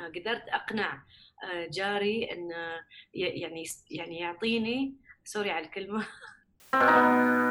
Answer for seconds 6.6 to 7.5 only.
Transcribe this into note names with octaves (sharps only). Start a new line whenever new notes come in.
C4
B2
D#4
B3